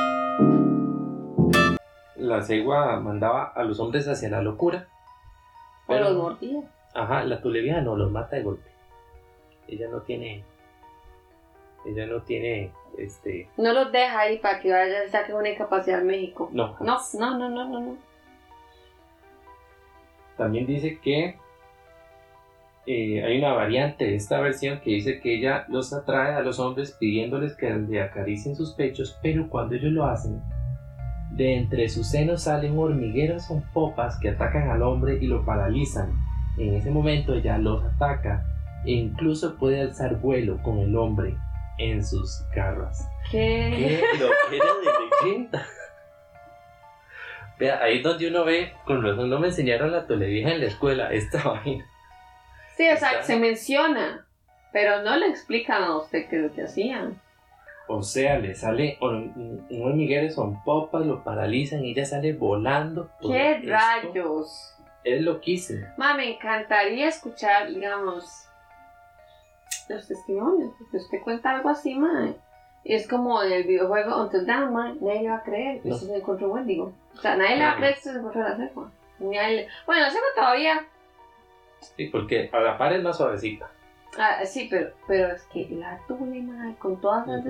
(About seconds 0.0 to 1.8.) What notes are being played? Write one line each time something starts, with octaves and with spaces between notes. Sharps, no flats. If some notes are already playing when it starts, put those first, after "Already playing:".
Already playing: C4 D#5 F5
D3 F#3 A3 C4 D#4
E2 C3 F3 A3
D5 E5